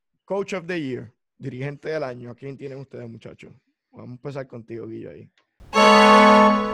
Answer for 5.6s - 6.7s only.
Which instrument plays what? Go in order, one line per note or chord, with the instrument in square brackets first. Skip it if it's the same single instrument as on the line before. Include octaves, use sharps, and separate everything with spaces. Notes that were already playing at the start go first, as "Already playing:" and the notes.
[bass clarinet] G#3 [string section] B3 C#5 [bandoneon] A4 C#6